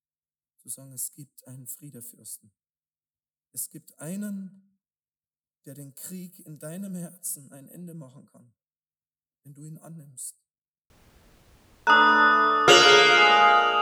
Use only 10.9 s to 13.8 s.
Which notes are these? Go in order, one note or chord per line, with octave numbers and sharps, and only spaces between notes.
A3 D4 B4 A#5 D#6 F#6
A#3 F4 G#4 C#5 F6 F7 F#7
G#3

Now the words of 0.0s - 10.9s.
Zu sagen, es gibt einen Friedefürsten. Es gibt einen, der den Krieg in deinem Herzen ein Ende machen kann. Wenn du ihn annimmst,